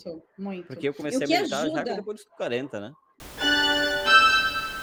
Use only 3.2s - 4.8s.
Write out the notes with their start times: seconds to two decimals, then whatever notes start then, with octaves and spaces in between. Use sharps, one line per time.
3.40 D4 G4 F#6 A6
4.06 E6 G6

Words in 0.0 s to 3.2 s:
Muito, muito. Porque eu comecei a meditar já ajuda- depois dos 40, né?